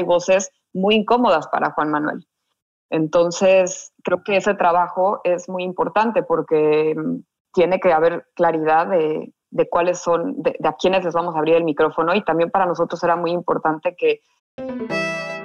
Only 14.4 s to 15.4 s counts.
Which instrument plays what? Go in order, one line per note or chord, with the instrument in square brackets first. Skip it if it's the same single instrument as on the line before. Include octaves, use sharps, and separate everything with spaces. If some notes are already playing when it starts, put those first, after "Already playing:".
[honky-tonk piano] C4
B3
A3
[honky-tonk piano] E3 G3 [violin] E5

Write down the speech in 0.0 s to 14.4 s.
voces muy incómodas para Juan Manuel. Entonces, creo que ese trabajo es muy importante porque mm, tiene que haber claridad de, cuáles son, de, a quiénes les vamos a abrir el micrófono y también para nosotros era muy importante que,